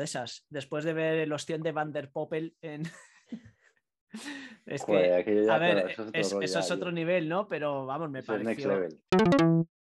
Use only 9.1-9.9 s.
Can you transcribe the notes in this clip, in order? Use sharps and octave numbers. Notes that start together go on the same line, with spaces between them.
F#3
A3
F3
C#4
E3